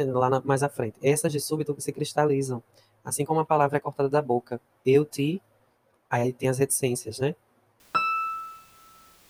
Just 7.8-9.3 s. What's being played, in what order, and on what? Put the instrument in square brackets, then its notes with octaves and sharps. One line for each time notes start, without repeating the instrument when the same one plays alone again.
[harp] E6